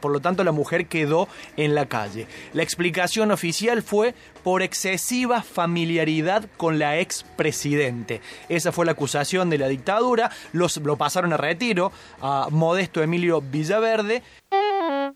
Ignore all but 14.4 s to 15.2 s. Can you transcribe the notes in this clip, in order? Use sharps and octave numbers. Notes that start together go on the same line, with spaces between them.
G4
G#4
G4
E4
C#4